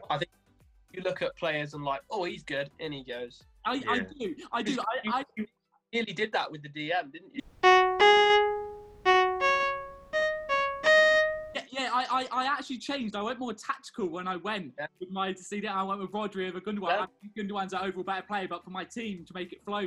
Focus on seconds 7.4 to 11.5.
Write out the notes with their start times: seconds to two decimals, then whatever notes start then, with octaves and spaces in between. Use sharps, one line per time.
7.64 F#4
8.00 G#4
9.06 F#4
9.41 C#5
10.13 D#5
10.50 C#5
10.84 D#5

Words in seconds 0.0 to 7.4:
I think you look at players and like, oh, he's good, and he goes. I, I do. I do. I, I, nearly did that with the DM, didn't you?